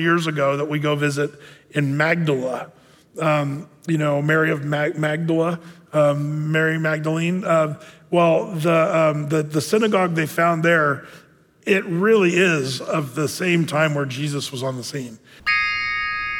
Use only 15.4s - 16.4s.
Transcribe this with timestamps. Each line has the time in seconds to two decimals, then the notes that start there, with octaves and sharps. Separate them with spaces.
15.47 D#6 G#6 A#6 C7 C#7 D#7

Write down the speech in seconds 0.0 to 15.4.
years ago that we go visit in Magdala. Um, you know, Mary of Mag- Magdala, um, Mary Magdalene. Uh, well, the, um, the, the synagogue they found there it really is of the same time where Jesus was on the scene.